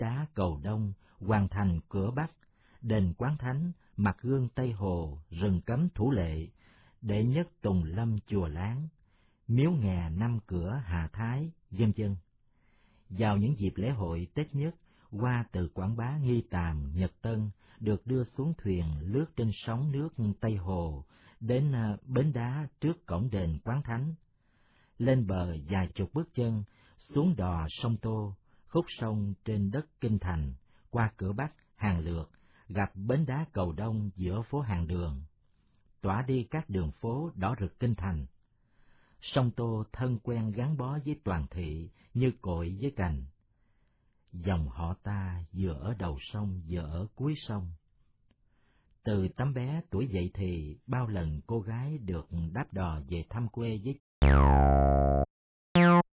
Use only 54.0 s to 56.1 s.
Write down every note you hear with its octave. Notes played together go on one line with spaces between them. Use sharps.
C#2
F3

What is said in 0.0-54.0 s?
đá cầu đông, hoàng thành cửa bắc, đền quán thánh, mặt gương Tây Hồ, rừng cấm thủ lệ, đệ nhất tùng lâm chùa láng, miếu nghè năm cửa Hà Thái, dân dân. Vào những dịp lễ hội Tết nhất, qua từ Quảng Bá Nghi Tàm, Nhật Tân, được đưa xuống thuyền lướt trên sóng nước Tây Hồ, đến à, bến đá trước cổng đền Quán Thánh. Lên bờ vài chục bước chân, xuống đò sông Tô, khúc sông trên đất Kinh Thành, qua cửa Bắc, hàng lược, gặp bến đá cầu đông giữa phố hàng đường. Tỏa đi các đường phố đỏ rực Kinh Thành. Sông Tô thân quen gắn bó với toàn thị như cội với cành dòng họ ta vừa ở đầu sông vừa ở cuối sông. Từ tấm bé tuổi dậy thì bao lần cô gái được đáp đò về thăm quê với